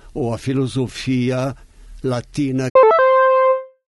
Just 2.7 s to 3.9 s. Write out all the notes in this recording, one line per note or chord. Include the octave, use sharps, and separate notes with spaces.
C5
A4
E5
C5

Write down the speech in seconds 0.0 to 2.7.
ou a filosofia latina